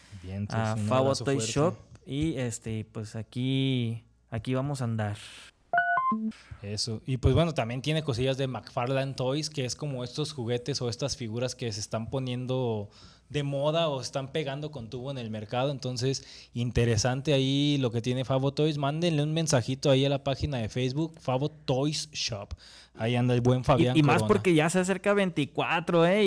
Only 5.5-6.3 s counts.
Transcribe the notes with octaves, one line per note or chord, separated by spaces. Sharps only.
F5 F#6
C6
A3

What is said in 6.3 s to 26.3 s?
Eso. Y pues bueno, también tiene cosillas de McFarlane Toys, que es como estos juguetes o estas figuras que se están poniendo de moda o están pegando con tubo en el mercado. Entonces, interesante ahí lo que tiene Favo Toys. Mándenle un mensajito ahí a la página de Facebook, Favo Toys Shop. Ahí anda el buen Fabián. y más Corona. porque ya se acerca 24, ¿eh?